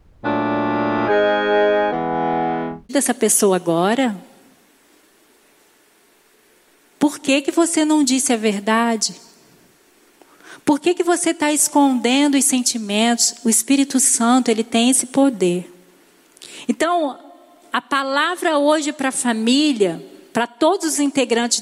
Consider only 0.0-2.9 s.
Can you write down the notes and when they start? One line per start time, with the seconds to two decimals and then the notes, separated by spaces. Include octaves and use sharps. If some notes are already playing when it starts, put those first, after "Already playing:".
0.24 A#2 F#3 A3 D4
1.07 G#3 C4 D#4 G#4
1.91 E3 G#3 B3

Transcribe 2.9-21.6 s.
dessa pessoa agora? Por que, que você não disse a verdade? Por que, que você está escondendo os sentimentos? O Espírito Santo, ele tem esse poder. Então, a palavra hoje para a família, para todos os integrantes